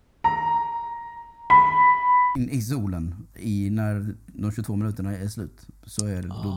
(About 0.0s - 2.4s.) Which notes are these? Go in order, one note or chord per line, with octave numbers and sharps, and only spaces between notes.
A#5
B5